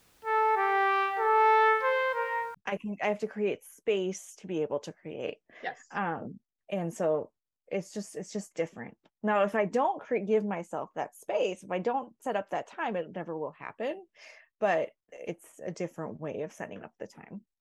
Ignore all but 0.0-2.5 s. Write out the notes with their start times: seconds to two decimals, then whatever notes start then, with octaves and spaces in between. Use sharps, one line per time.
0.25 A4
0.57 G4
1.19 A4
1.83 C5
2.14 A#4